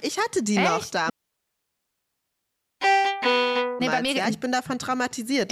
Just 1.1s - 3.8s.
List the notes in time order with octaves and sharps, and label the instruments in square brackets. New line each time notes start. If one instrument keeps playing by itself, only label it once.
[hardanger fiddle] G4
B3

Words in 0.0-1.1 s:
Ich hatte die die noch damals.